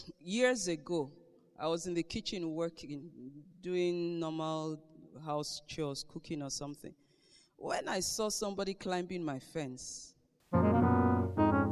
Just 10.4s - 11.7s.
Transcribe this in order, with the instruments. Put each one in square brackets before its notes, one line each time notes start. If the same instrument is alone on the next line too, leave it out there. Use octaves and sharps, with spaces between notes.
[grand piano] F#2 A#2 [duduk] F3
[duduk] G#3
[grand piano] B2 [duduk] A#3
[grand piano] F#2 A#2 [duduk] B3
[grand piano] F2 G#2 [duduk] D#4
[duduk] C#4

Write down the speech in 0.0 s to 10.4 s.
years ago, I was in the kitchen working, doing normal house chores, cooking or something. When I saw somebody climbing my fence